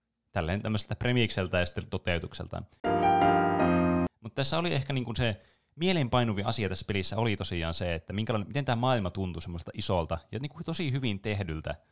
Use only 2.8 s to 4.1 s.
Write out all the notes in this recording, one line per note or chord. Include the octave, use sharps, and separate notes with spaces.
G2 F3 A#3 D#4 F5
G5
G2 F3 A#3 D#4 F5
F2 F3 C4 D#4 D#5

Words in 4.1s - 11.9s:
Mutta tässä oli ehkä niin kuin se mieleenpainuvin asia tässä pelissä oli tosiaan se, että minkälainen, miten tämä maailma tuntui semmoista isolta ja niin kuin tosi hyvin tehdyltä